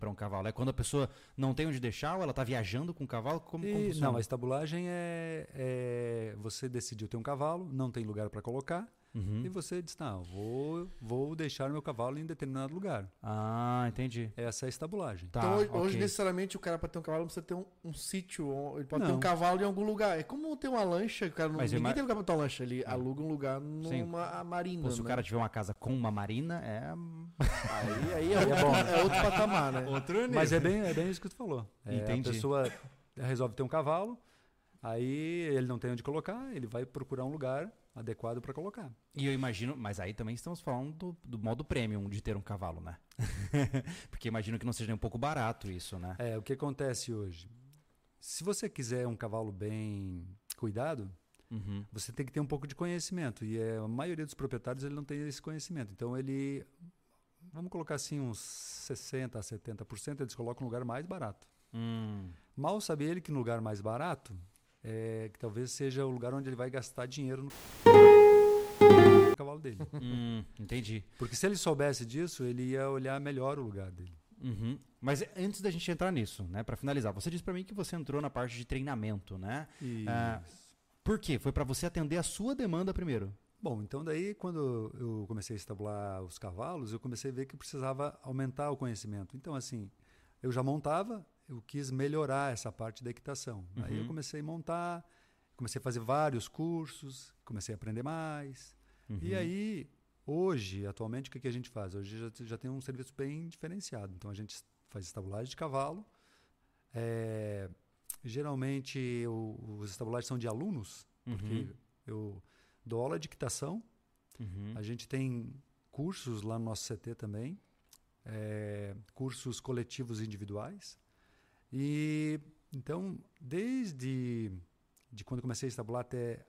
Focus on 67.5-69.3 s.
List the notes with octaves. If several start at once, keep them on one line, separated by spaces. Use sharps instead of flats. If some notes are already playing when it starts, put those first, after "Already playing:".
A#4
G#4
G#4
G4
F4
G4